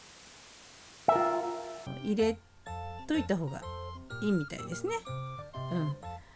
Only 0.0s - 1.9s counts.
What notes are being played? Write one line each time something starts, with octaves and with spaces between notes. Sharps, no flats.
F4 A#4 E5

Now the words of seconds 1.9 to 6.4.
入れといた方がいいみたいですね。うん、